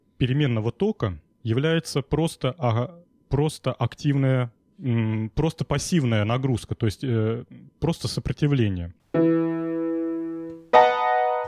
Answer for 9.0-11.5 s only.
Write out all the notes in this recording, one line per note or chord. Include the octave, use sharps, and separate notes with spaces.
E3
B4 D#5 F#5 A5 A#5